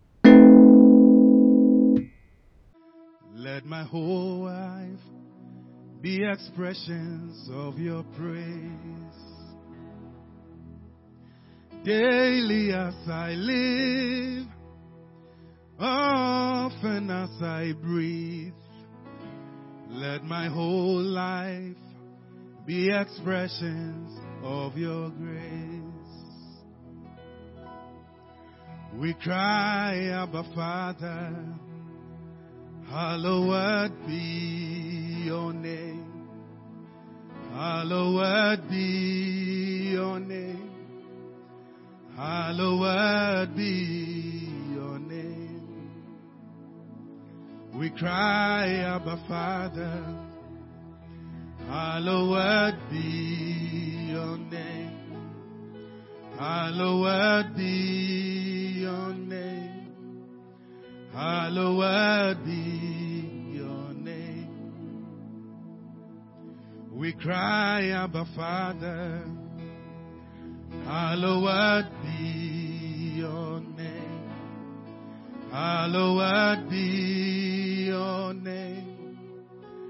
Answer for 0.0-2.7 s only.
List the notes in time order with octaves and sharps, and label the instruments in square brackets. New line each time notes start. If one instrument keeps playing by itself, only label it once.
[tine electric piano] A3 C4 D#4 B4